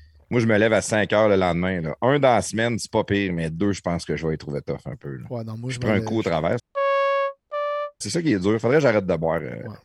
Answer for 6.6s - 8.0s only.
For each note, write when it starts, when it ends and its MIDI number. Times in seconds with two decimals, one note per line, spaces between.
6.77 7.27 73
7.53 7.85 74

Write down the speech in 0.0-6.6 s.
Moi, je me lève à 5 heures le lendemain. là. Un dans la semaine, c'est pas pire, mais deux, je pense que je vais y trouver tough un peu. là. Ouais, non, moi, Je je prends un coup au travers.